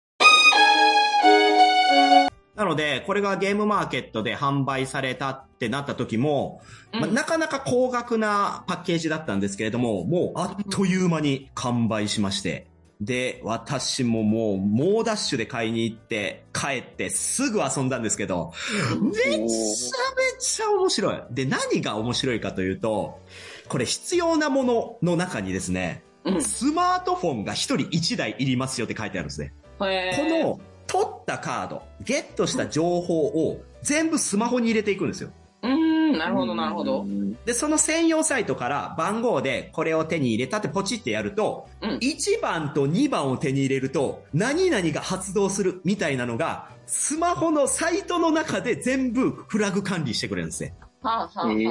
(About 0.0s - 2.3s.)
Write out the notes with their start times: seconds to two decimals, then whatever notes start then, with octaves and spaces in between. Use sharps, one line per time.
0.21 D#6
0.54 D#4 A4 G#5
1.22 D#4 G#4 F#5
1.56 F#5
1.88 C#4 G#4